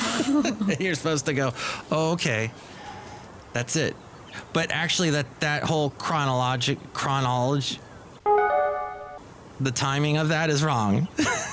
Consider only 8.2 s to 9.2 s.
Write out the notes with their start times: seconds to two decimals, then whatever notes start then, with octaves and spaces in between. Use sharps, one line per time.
8.26 G#4
8.38 F#5
8.50 D5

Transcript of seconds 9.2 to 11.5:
the timing of that is wrong.